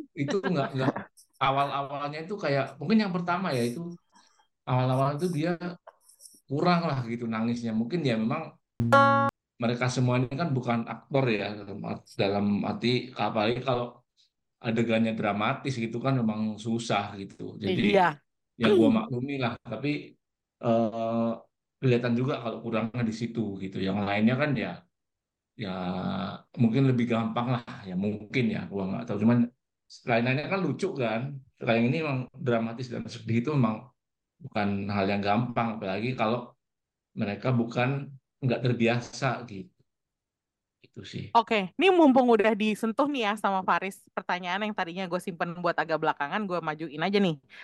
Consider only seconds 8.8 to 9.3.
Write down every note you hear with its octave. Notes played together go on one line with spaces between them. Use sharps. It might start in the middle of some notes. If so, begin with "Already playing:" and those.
Already playing: A#2
C#4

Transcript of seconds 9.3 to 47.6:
mereka semua ini kan bukan aktor ya dalam arti apalagi kalau adegannya dramatis gitu kan memang susah gitu. Jadi Iya. ya gua maklumi lah. Tapi eh, kelihatan juga kalau kurangnya di situ gitu. Yang lainnya kan ya ya mungkin lebih gampang lah ya mungkin ya gua nggak tahu. Cuman lain-lainnya kan lucu kan. Kayak yang ini memang dramatis dan sedih itu memang bukan hal yang gampang. Apalagi kalau mereka bukan nggak terbiasa gitu. Itu sih. Oke, ini mumpung udah disentuh nih ya sama Faris, pertanyaan yang tadinya gue simpen buat agak belakangan, gue majuin aja nih.